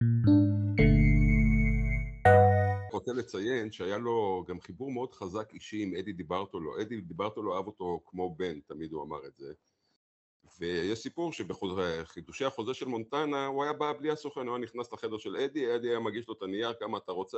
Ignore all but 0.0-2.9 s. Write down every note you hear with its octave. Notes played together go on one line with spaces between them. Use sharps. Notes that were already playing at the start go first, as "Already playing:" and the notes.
A#2
G#2 D4
G1 A#2 D3 A3 C7 C#7
G2 B4 D#5 F#5 A#6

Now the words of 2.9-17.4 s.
רוצה לציין שהיה לו גם חיבור מאוד חזק אישי עם אדי דיברטולו. אדי דיברטולו אהב אותו כמו בן, תמיד הוא אמר את זה. ויש סיפור שבחידושי החוזה של מונטנה, הוא היה בא בלי הסוכן, הוא היה נכנס לחדר של אדי, אדי היה מגיש לו את הנייר כמה אתה רוצה,